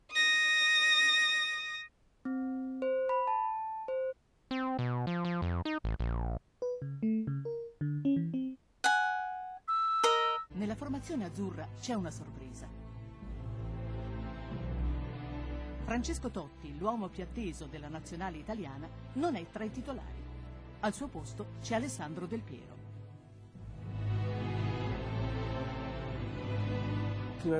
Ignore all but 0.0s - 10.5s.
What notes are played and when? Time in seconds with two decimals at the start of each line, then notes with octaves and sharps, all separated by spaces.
0.12 D#6 A#6
2.25 C4
2.82 C5
3.09 B5
3.27 A5
3.88 C5
4.51 C4
4.79 B2
5.07 F3
5.25 F3
5.42 F2
5.65 D#4
5.84 A1
6.00 A#1
6.62 B4
6.82 C#3
7.03 A3
7.27 C#3
7.45 A#4
7.81 D3
8.05 C#4
8.16 E3
8.34 C4
8.84 F#5 G#5
9.68 E6
10.04 A#4 D#5